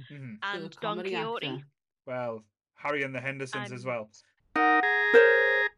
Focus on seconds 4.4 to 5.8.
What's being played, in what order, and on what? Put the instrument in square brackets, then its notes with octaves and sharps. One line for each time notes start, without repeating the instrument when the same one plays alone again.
[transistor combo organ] D#4 A#4 [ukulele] F#5
[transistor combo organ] G#4 A#5
[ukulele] A#4 C5 C#5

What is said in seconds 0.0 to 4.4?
mhm. and Don comedy Quixote. actor. well, Harry and the Hendersons as well.